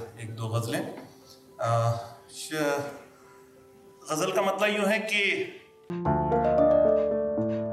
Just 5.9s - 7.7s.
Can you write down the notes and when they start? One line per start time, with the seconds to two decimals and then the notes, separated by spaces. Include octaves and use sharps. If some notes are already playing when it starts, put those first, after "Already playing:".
Already playing: F3
6.05 D2 A5
6.31 A#3 F5
6.45 D#5
6.58 D4 D#5
6.71 D5
6.85 A3
7.11 A3
7.37 A2